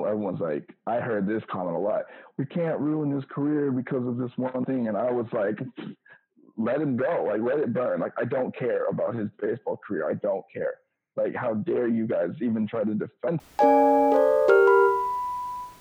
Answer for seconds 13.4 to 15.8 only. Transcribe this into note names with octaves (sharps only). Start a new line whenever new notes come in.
C#4 A#4 D5 G#5
A4 C5 D5
G4 A#4 F6
B5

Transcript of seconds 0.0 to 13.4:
everyone's like, I heard this comment a lot. We can't ruin his career because of this one thing. And I was like, let him go. Like, let it burn. Like, I don't care about his baseball career. I don't care. Like, how dare you guys even try to defend